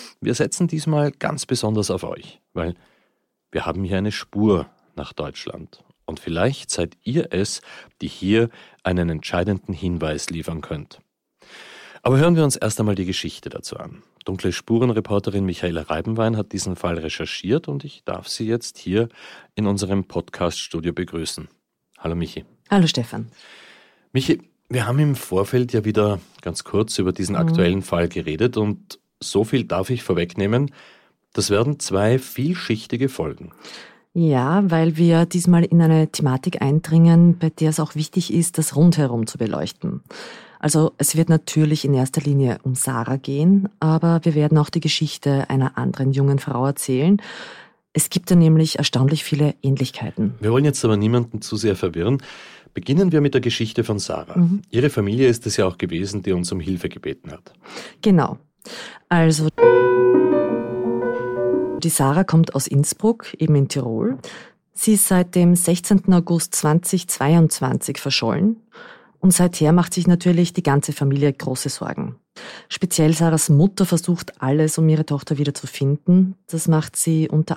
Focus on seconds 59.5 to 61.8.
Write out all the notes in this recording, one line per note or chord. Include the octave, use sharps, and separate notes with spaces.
A#4
B2 B4
B2
B2
D#4
D#4 D5
A#3
B2
A#3
A#3 B4
B2
B2 D5
D#4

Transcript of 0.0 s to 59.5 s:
Wir setzen diesmal ganz besonders auf euch, weil wir haben hier eine Spur nach Deutschland. Und vielleicht seid ihr es, die hier einen entscheidenden Hinweis liefern könnt. Aber hören wir uns erst einmal die Geschichte dazu an. Dunkle Spurenreporterin Michaela Reibenwein hat diesen Fall recherchiert und ich darf sie jetzt hier in unserem Podcast-Studio begrüßen. Hallo Michi. Hallo Stefan. Michi, wir haben im Vorfeld ja wieder ganz kurz über diesen mhm. aktuellen Fall geredet und so viel darf ich vorwegnehmen. Das werden zwei vielschichtige Folgen. Ja, weil wir diesmal in eine Thematik eindringen, bei der es auch wichtig ist, das rundherum zu beleuchten. Also es wird natürlich in erster Linie um Sarah gehen, aber wir werden auch die Geschichte einer anderen jungen Frau erzählen, es gibt da nämlich erstaunlich viele Ähnlichkeiten. Wir wollen jetzt aber niemanden zu sehr verwirren. Beginnen wir mit der Geschichte von Sarah. Mhm. Ihre Familie ist es ja auch gewesen, die uns um Hilfe gebeten hat. Genau. Also